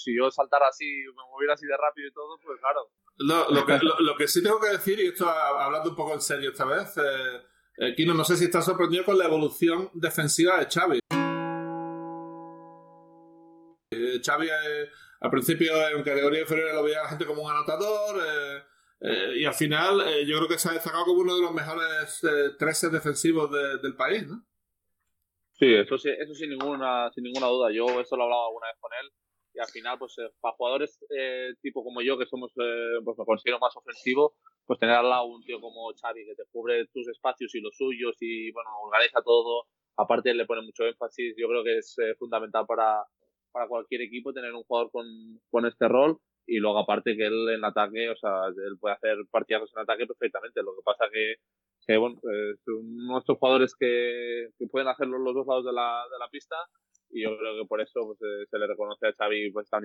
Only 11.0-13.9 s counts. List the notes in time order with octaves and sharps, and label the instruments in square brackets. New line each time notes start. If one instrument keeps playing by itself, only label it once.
[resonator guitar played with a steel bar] E3 C#4